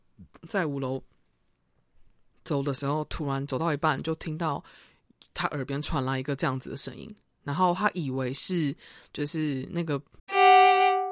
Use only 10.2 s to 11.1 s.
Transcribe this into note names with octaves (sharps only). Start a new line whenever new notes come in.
G4 F#5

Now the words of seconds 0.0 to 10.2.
在五楼走的时候，突然走到一半，就听到他耳边传来一个这样子的声音，然后他以为是就是那个